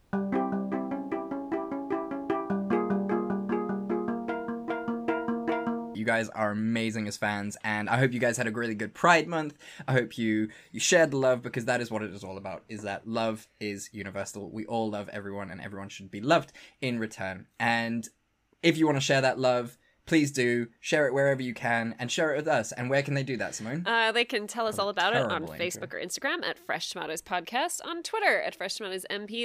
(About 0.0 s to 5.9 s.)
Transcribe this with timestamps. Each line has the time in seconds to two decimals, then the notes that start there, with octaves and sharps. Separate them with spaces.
0.13 G3
0.32 C4 E4 G4
0.52 G3
0.72 C4 E4 G4
0.91 C#4
1.12 E4 G4
1.31 C#4
1.52 E4 G4
1.72 C#4
1.91 E4 G4
2.11 C#4
2.30 E4 G4
2.50 G3
2.70 A#3 F4 G#4
2.90 G3
3.09 A#3 F4 G#4
3.30 G3
3.49 A#3 F4 G#4
3.69 G3
3.89 A#3 F4 G#4
4.08 A#3
4.28 E4 A#4 F5
4.48 A#3
4.68 E4 A#4 F5
4.88 A#3
5.08 E4 A#4 F5
5.28 A#3
5.48 E4 A#4 F5
5.67 A#3